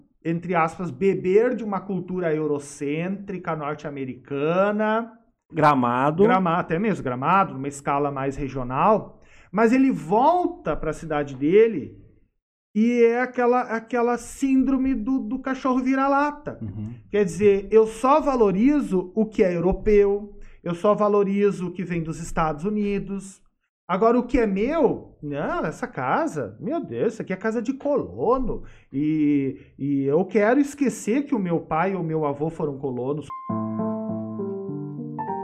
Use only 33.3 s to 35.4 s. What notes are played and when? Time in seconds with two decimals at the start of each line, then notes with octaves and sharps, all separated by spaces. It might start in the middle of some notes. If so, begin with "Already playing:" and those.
Already playing: C6
33.49 A2
33.79 A3
34.09 A2
34.39 G3
34.68 D3
34.98 A#3
35.19 A5
35.27 G3 G5 A#5